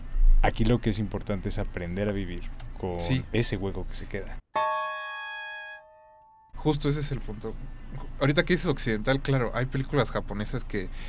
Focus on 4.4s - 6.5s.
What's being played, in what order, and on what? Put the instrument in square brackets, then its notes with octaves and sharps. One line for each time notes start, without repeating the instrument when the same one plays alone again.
[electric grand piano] D#5 [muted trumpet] G#5 [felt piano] A5 [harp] C#6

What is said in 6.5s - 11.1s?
Justo ese es el punto. Ahorita que dices occidental, claro, hay películas japonesas que